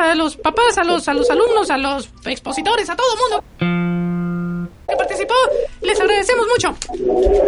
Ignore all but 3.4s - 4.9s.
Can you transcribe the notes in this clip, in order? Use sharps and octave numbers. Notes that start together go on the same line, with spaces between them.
F3